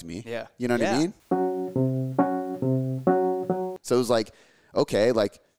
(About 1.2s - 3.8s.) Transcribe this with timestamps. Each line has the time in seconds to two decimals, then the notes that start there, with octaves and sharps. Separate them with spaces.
1.31 F#3 C#4 F#4
1.76 C3
2.18 F#3 C#4 F#4
2.62 C3
3.07 F#3 C#4 F#4
3.50 F#3